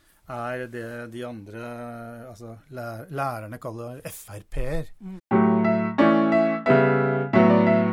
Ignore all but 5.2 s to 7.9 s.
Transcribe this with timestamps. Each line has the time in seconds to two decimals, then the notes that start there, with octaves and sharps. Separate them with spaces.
5.31 A2 F#3 A3 G4
5.64 E5
5.98 E3 A3 C#4 D5
6.32 E5
6.66 C#3 G3 B3 E5
7.33 A2 F#3 B3 E5
7.50 D5
7.67 E5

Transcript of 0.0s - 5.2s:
er det de andre altså, lærerne kaller Frp-er.